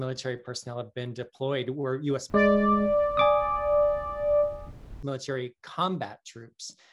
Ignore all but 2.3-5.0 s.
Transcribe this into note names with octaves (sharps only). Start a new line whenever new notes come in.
G#3 D5
G#5 D6 D#6